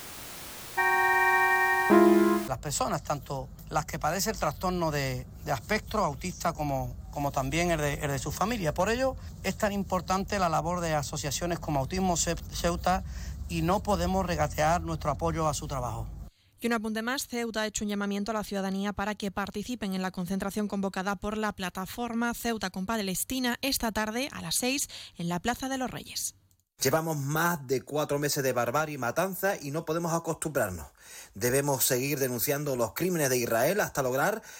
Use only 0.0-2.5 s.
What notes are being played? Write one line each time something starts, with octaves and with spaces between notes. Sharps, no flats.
F#4 G5 A#5
G#3 E4 F4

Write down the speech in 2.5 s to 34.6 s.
las personas, tanto las que padecen el trastorno de, de espectro autista como, como también el de, el de su familia. Por ello es tan importante la labor de asociaciones como Autismo Ce- Ceuta y no podemos regatear nuestro apoyo a su trabajo. Y un apunte más, Ceuta ha hecho un llamamiento a la ciudadanía para que participen en la concentración convocada por la plataforma Ceuta con Palestina esta tarde a las 6 en la Plaza de los Reyes. Llevamos más de cuatro meses de barbarie y matanza y no podemos acostumbrarnos. Debemos seguir denunciando los crímenes de Israel hasta lograr